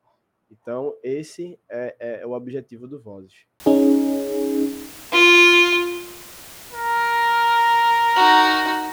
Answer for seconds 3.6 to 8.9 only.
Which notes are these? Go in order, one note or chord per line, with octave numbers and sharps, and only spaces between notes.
C#4 D#4 G#4
F4
A#4
D#4 F#4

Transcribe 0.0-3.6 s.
Então, esse é, é, o objetivo do Vozes.